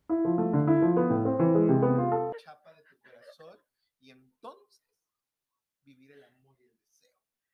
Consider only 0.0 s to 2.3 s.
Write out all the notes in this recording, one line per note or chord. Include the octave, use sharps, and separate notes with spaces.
E4
F3
A3
D3
E4
F3
B3
A2
C4
E3
G#3
C3
B3
F4
A4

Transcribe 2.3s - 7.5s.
chapa de tu corazón y entonces vivir el amor y el deseo.